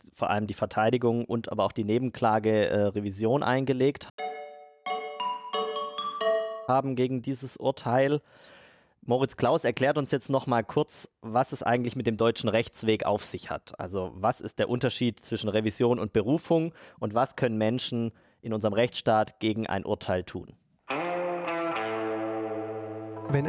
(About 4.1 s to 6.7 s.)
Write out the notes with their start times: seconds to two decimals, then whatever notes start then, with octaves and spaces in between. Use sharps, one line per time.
4.18 A4 D5 F#5
4.86 A4 D5 F#5 C#6
5.20 B5
5.53 A4 D5 F#5 C#6
5.76 C#6
5.98 D6
6.21 A4 E5 C#6